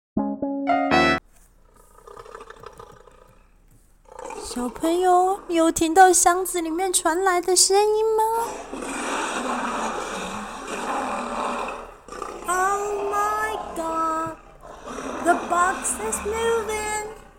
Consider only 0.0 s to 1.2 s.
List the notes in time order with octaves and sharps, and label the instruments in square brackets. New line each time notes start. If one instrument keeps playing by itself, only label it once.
[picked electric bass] G#3 C#4
C#4
[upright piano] D#5 F5 F#5
[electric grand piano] D#2 F#5 [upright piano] F3 [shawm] E5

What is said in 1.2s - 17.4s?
小朋友，有听到箱子里面传来的声音吗 box is moving，